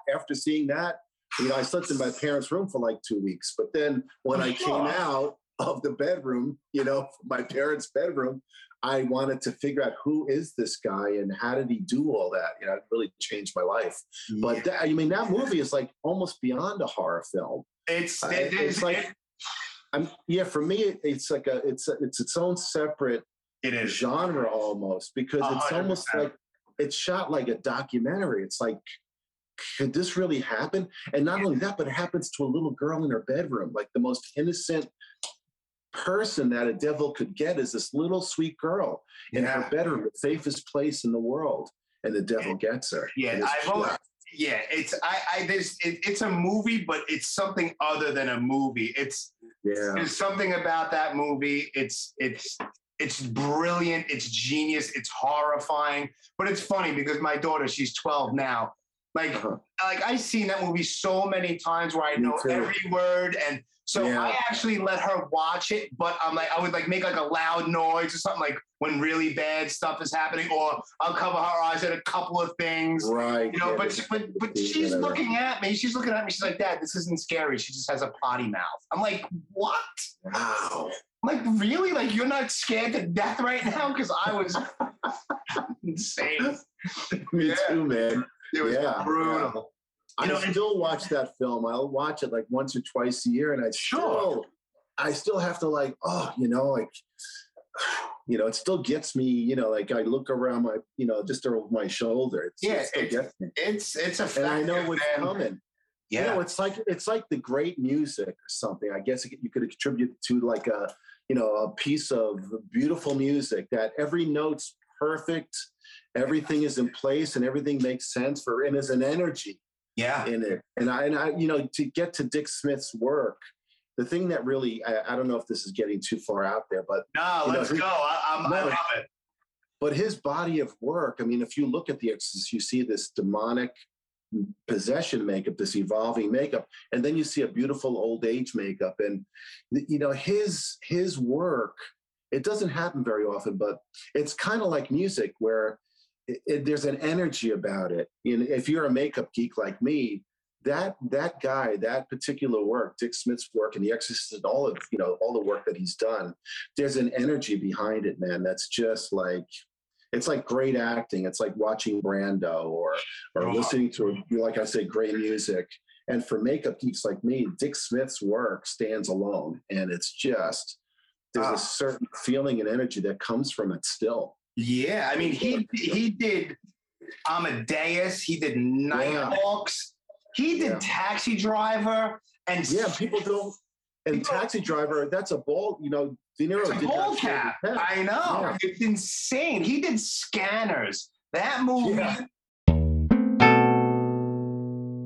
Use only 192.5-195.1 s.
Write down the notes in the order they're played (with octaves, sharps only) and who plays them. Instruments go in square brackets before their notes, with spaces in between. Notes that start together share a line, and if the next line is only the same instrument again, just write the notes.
[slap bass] D#2
A3 B3 C4
[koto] B2 A4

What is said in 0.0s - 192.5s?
After seeing that, you know, I slept in my parents' room for like two weeks. But then when I came out of the bedroom, you know, my parents' bedroom, I wanted to figure out who is this guy and how did he do all that. You know, it really changed my life. But that, I mean, that movie is like almost beyond a horror film. it's Uh, it, it's it's like- I'm, yeah, for me, it's like a, it's a, it's its own separate it is genre almost because A it's almost like it's shot like a documentary. It's like, could this really happen? And not only that, but it happens to a little girl in her bedroom. Like the most innocent person that a devil could get is this little sweet girl in Yeah. her bedroom, the safest place in the world. And the devil gets her. Yeah, I've always, yeah, it's I, I there's it, it's a movie, but it's something other than a movie. It's yeah. there's something about that movie. It's it's it's brilliant. It's genius. It's horrifying, but it's funny because my daughter, she's 12 now. Like Uh-huh. like I've seen that movie so many times where I Me know too. every word, and so Yeah. I actually let her watch it. But I'm like I would like make like a loud noise or something like when really bad stuff is happening, or I'll cover her eyes at a couple of things. Right. You know, yeah. but but but she's whatever. looking at me. She's looking at me. She's like, "Dad, this isn't scary. She just has a potty mouth." I'm like, "What?" Wow. I'm like, really? Like, you're not scared to death right now? Because I was insane. Me Yeah. too, man. It was Yeah, brutal. I You know, and- still watch that film. I'll watch it like once or twice a year, and I Sure. still, I still have to like, oh, you know, like, you know, it still gets me. You know, like I look around my, you know, just over my shoulder. It's, Yeah, it still it's- gets me. It's it's a and I know what's man. coming. Yeah. You know, it's like it's like the great music or something. I guess you could attribute to like a you know a piece of beautiful music that every note's perfect, everything is in place, and everything makes sense for and there's an energy yeah. in it. And I and I you know to get to Dick Smith's work, the thing that really I, I don't know if this is getting too far out there, but No, let's he- go. I, I'm, I love it. but his body of work i mean if you look at the exorcist you see this demonic possession makeup this evolving makeup and then you see a beautiful old age makeup and you know his his work it doesn't happen very often but it's kind of like music where it, it- there's an energy about it. Know, if you're a makeup geek like me that that guy that particular work dick smith's work and the exorcist and all of you know all the work that he's done there's an energy behind it man that's just like it's like great acting. It's like watching brando or or Oh. listening to like i say great music. And for makeup geeks like me dick smith's work stands alone. And it's just there's Ah. a certain feeling and energy that comes from it still Yeah, I mean he he did Amadeus. He did Nighthawks. He did Yeah. Taxi Driver and yeah people don't and People- taxi driver that's a ball you know De Niro It's a did not cap. I know. Yeah. It's insane. He did Scanners. That movie, Yeah.